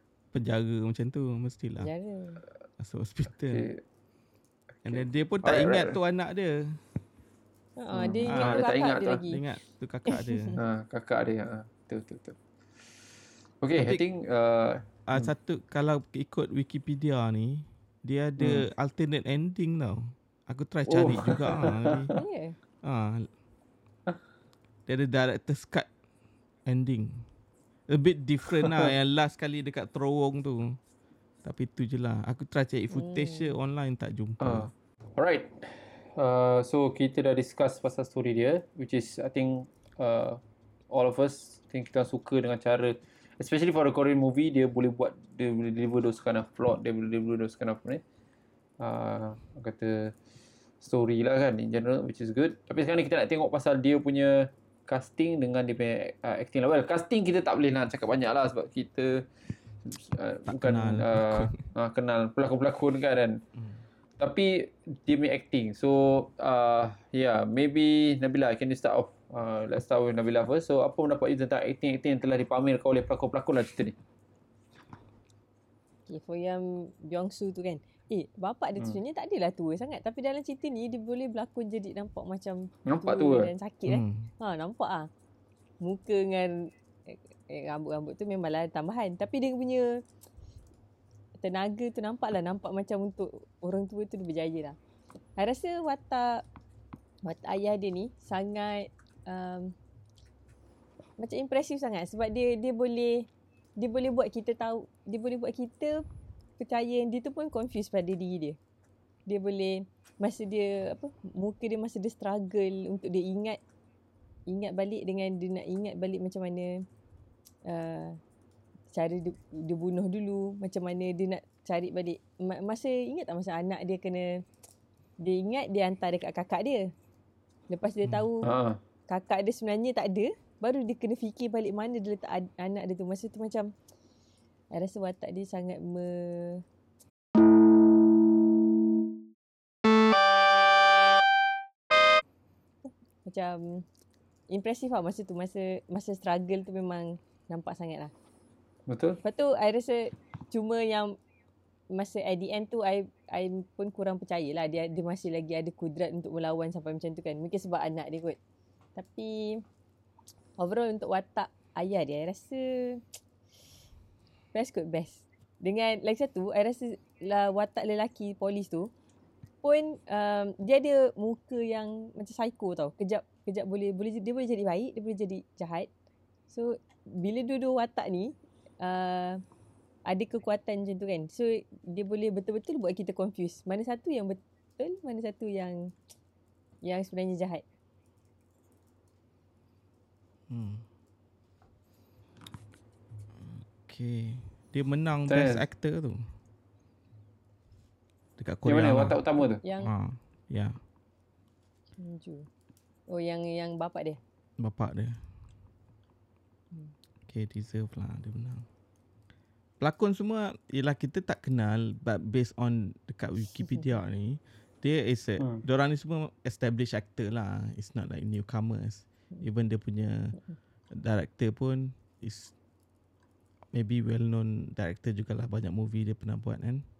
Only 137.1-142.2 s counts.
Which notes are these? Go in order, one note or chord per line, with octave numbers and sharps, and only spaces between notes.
A3 E4
A3
D5 G5
C5 D#5